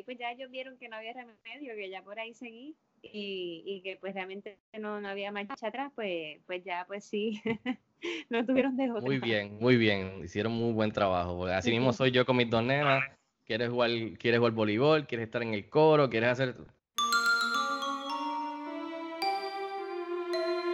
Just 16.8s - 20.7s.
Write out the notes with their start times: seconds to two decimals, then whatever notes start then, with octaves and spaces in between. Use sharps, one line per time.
16.98 A#3 D6
17.12 F6
17.26 F6
17.41 E6
17.54 C#4 D6
17.82 C#6
18.10 D4 A#5
18.66 E4
19.22 G4 G5
19.78 F4
20.33 E5